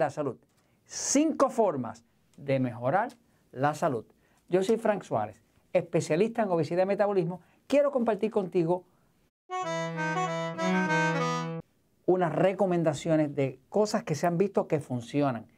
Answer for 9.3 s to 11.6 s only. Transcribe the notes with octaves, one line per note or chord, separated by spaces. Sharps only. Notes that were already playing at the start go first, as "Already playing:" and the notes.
F#4
E3 E4
D#4
F#4
E4
F#3 E4
D#4
E3 D#4
C#4
B3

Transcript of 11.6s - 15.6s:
unas recomendaciones de cosas que se han visto que funcionan